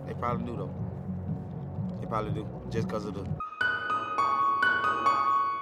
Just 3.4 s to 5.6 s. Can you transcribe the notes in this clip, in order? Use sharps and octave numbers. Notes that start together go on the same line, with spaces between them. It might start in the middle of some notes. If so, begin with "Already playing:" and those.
Already playing: D#6
F#6
D#6
C#6
F#6
D#6
C#6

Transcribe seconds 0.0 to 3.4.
They probably do though. They probably do just because of the,